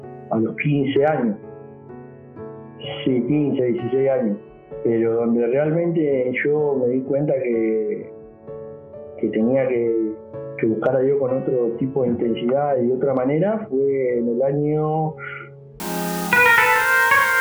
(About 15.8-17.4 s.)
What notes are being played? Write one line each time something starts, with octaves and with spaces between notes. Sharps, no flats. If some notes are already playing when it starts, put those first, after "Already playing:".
Already playing: F3 G#3 C4 D#4
B4
A#4
A4 B4
A#4 C5
C#5
A#4 C5